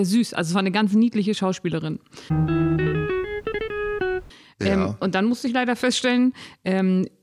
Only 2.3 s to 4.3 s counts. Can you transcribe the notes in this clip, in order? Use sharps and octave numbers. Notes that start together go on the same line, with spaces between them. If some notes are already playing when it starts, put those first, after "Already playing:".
Already playing: E2 D#3
E4
F#4
A4
G#4
F#4
G#4
A4
G#4
A4
G#4
F#4